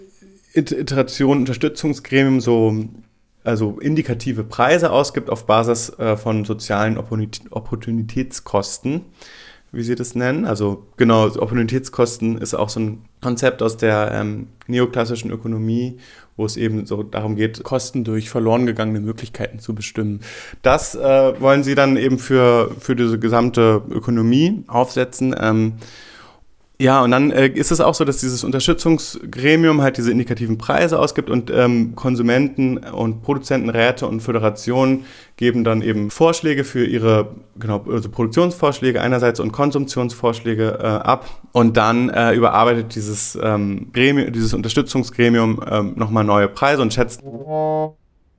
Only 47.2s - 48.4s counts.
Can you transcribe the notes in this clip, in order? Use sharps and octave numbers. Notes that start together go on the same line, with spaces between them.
C#3
A#2
C#3
D#3